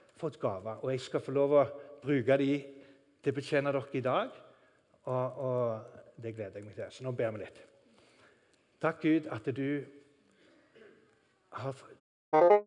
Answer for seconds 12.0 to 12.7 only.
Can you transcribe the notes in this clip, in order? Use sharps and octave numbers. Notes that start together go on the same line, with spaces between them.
D#3
F3
G#3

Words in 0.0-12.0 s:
fått gaver, og jeg skal få lov å bruke de til å betjene dere i dag. Og, og det gleder jeg meg til. Så nå ber vi litt. Takk, Gud, at du har